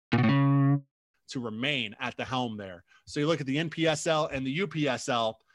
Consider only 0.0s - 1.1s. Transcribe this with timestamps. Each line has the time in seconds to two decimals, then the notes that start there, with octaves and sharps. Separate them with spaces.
0.13 A#2
0.18 B2
0.23 A2
0.29 C#3